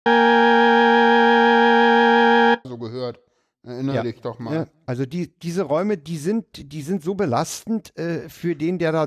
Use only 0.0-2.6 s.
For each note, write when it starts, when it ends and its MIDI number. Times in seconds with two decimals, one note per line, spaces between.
0.06 2.54 58
0.06 2.54 70
0.06 2.54 79
0.06 2.54 80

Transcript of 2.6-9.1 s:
so gehört. Erinnere dich doch mal. Ja, also die, diese Räume, die sind, die sind so belastend äh, für den, der da